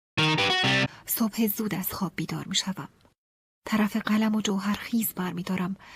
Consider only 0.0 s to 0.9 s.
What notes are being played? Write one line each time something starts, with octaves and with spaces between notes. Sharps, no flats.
D#3 A#4
G4 B4
F#4
C3 G3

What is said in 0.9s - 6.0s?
صبح زود از خواب بیدار می شوم. طرف قلم و خیز برمیدارم